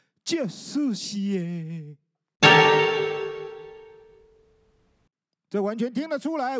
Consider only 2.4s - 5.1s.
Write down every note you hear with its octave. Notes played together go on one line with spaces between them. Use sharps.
G4 A4 A#4 C#5 A5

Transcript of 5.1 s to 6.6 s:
这完全听得出来。